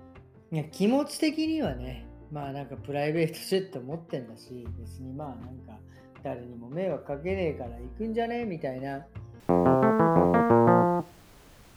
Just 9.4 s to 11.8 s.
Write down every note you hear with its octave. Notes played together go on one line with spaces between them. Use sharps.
F2
C3
A3
E3
F2
A#3
A#2
F3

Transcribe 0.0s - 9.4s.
いや気持ち的にはね、まあなんかプライベートジェット持ってんだし、別にまあなんか誰にも迷惑かけねえから行くんじゃねえみたいな